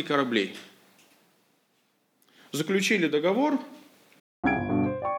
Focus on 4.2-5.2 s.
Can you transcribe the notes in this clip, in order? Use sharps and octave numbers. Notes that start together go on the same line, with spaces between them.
C2 C#3 G5 G#6 D7
G1
G2 B2 D3
C5
D5 G5 C#6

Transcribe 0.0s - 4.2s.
кораблей. Заключили договор,